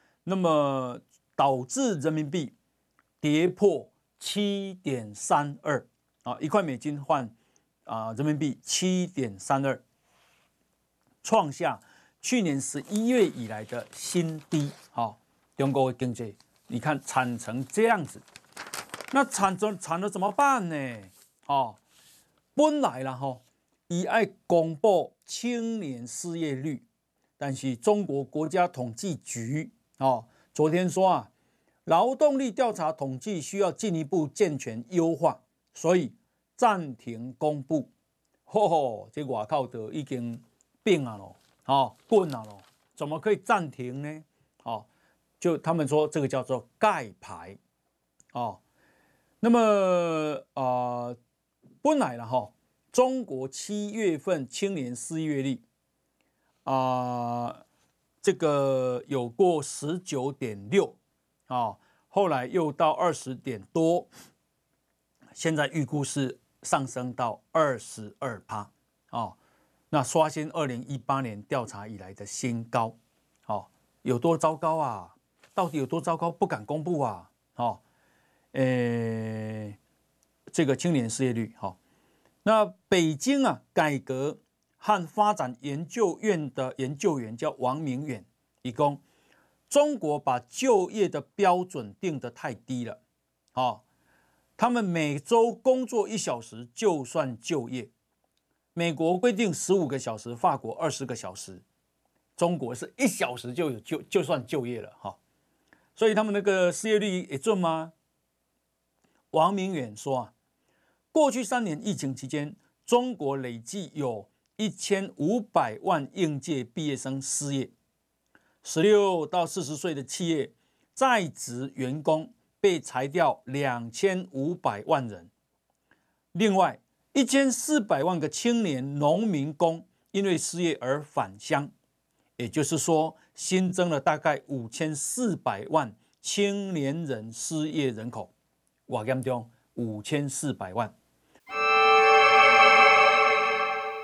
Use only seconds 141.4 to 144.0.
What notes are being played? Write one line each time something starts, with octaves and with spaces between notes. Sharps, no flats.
A4 C#5 D5 G5 C6 E6